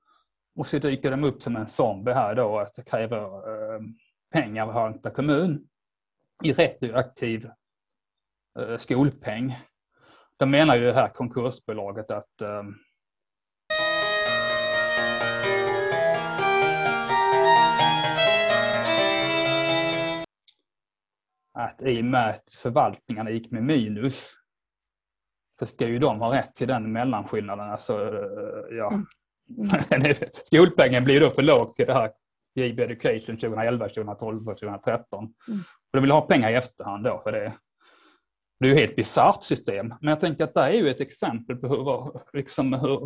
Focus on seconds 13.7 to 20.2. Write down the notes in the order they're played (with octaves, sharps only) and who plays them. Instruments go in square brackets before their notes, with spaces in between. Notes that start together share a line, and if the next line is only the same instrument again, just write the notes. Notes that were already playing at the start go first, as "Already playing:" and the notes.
Already playing: [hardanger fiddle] D#5
[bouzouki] E3
G#3
A#2
A#2
A#3
A#2
A#2
G3
G#4
E3
A#3
[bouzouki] G4 [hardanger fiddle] G5
[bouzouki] D#3
A#3
[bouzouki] G4 [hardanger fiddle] A#5
[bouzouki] E3
[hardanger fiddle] A#5
[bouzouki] A#3
[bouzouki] D#3 [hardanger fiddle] G#5
[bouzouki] D#3
[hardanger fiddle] E5
[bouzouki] G#3
[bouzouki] A#2 [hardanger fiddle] D#5
[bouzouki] A#2
[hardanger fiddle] E4
[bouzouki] G3
C#3
C#3
E3
E3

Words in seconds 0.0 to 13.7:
Och så dyker de upp som en zombie här då att det kräver eh, pengar av Halmstad kommun i retroaktiv skolpeng. De menar ju det här konkursbolaget att,